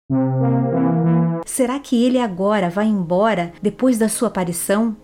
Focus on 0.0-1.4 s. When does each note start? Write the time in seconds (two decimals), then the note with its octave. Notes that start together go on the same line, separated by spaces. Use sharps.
0.10 C3
0.40 A#3
0.72 E3
1.04 E3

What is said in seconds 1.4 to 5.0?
Será que ele agora vai embora depois da sua aparição?